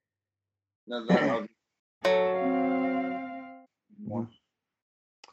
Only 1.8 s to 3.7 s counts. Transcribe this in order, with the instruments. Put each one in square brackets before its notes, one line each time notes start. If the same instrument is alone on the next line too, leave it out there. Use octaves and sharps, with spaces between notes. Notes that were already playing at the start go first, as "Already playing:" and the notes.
[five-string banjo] F#3 [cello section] A4
[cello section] C4 F5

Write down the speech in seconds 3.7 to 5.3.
more.